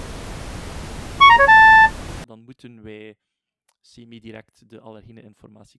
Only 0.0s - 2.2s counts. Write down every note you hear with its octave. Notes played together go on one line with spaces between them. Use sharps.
C#6
A#5
C#5
A5